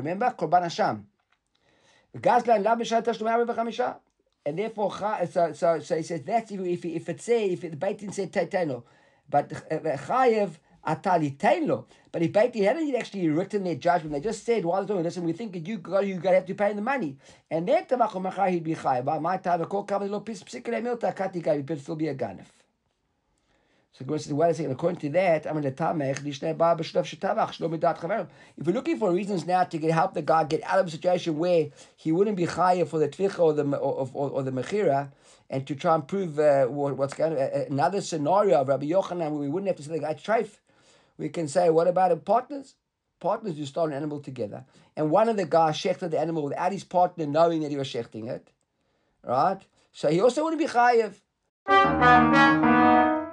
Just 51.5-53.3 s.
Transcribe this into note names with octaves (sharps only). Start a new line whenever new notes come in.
C#4 G4
D#2
D#3 B3
A#3
D#3 C#4
D#3
A#3 B3
D#4
E4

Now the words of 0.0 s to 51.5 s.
Remember korban Hashem. A Gazlan la b'shat tashlum arba v'chamisha. And therefore, so, so, so he says that's if, if, if it's say, if the Beitin said Taiteno, but uh, Chayev Atali Tainlo. But if Beitin hadn't actually written their judgment, they just said, while they're doing and we think that you got you got to have to pay the money. And then Tamacho he'd be Chayev. By my time, the call comes a little of Psikale Milta Katika, but still be a Ganef. So Gemara says, wait according to that, I'm in the Tamech, Lishnei. If you're looking for reasons now to get, help the guy get out of a situation where he wouldn't be higher for the Tvicha or the, or, or, or the Mechira, and to try and prove uh, what, what's going on, uh, another scenario of Rabbi Yochanan where we wouldn't have to say the guy treif, we can say, what about partners? Partners who stole an animal together. And one of the guys shechted the animal without his partner knowing that he was shechting it. Right? So he also wouldn't be chayiv